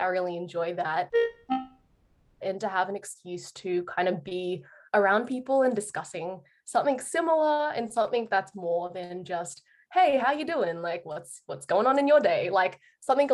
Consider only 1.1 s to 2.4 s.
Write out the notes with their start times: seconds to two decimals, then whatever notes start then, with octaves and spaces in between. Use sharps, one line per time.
1.14 A#4
1.50 C4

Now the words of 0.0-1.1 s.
I really enjoy that.